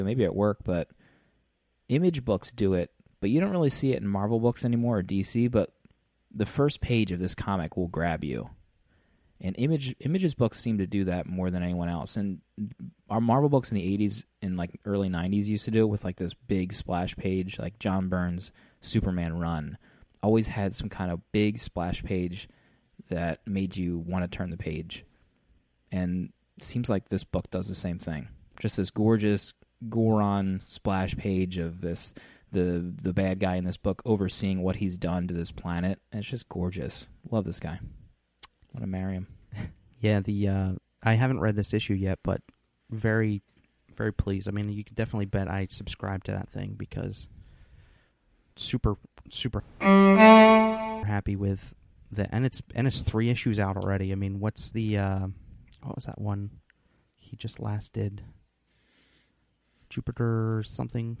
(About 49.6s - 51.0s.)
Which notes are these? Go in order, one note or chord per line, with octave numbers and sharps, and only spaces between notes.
G3
A3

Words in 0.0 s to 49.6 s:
Maybe at work, but Image books do it, but you don't really see it in Marvel books anymore or DC. But the first page of this comic will grab you. And Image Image's books seem to do that more than anyone else. And our Marvel books in the '80s and like early '90s used to do it with like this big splash page, like John Byrne's Superman run. Always had some kind of big splash page that made you want to turn the page. And seems like this book does the same thing. Just this gorgeous Goran splash page of this the the bad guy in this book overseeing what he's done to this planet. And it's just gorgeous. Love this guy. Want to marry him. Yeah, the uh, I haven't read this issue yet, but very, very pleased. I mean, you can definitely bet I subscribe to that thing because super, super